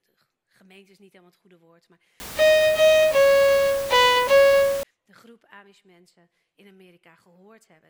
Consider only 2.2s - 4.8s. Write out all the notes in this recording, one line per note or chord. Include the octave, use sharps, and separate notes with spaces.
D#5
D#5
C#5
B4
C#5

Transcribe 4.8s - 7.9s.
de groep Amish mensen in Amerika gehoord hebben.